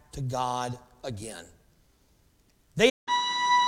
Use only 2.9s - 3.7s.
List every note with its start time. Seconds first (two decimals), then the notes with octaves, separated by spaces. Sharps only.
3.09 B5